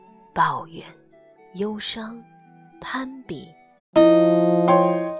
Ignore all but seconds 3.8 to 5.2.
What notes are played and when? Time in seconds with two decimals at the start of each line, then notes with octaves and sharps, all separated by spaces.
3.96 F3 D#4 E4
4.68 C#5 G5 C6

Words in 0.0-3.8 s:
抱怨、忧伤、攀比